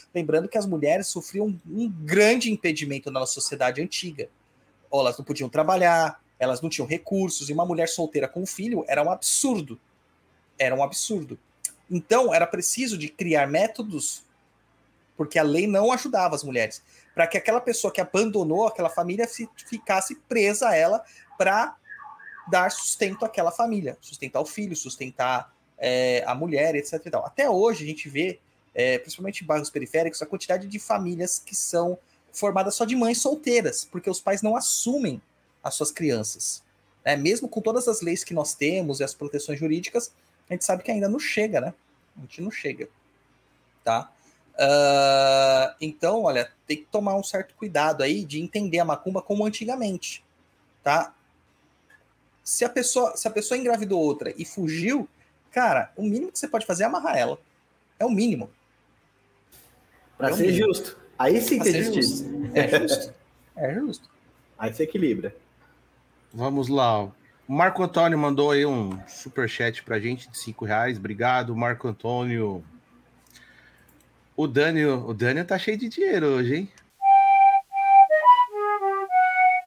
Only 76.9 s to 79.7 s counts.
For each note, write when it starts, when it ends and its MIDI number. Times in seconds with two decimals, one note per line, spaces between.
77.02 77.54 79
77.72 78.01 79
78.10 78.21 75
78.23 78.40 83
78.50 78.78 68
78.79 79.01 67
79.10 79.55 78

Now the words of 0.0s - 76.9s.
Lembrando que as mulheres sofriam um grande impedimento na nossa sociedade antiga. Ou elas não podiam trabalhar, elas não tinham recursos, e uma mulher solteira com um filho era um absurdo. Era um absurdo. Então, era preciso de criar métodos, porque a lei não ajudava as mulheres, para que aquela pessoa que abandonou aquela família ficasse presa a ela para dar sustento àquela família, sustentar o filho, sustentar é, a mulher, etc. Até hoje a gente vê, é, principalmente em bairros periféricos, a quantidade de famílias que são formadas só de mães solteiras, porque os pais não assumem as suas crianças. É, mesmo com todas as leis que nós temos e as proteções jurídicas, a gente sabe que ainda não chega, né? A gente não chega. Tá? Uh, então, olha, tem que tomar um certo cuidado aí de entender a macumba como antigamente. Tá? Se a pessoa, se a pessoa engravidou outra e fugiu, cara, o mínimo que você pode fazer é amarrar ela. É o mínimo. Para é ser mínimo. justo. Aí sim tem justiça. É justo. É justo. Aí se equilibra. Vamos lá. O Marco Antônio mandou aí um super chat pra gente de cinco reais. Obrigado, Marco Antônio. O Dânio, o Dânio tá cheio de dinheiro hoje, hein?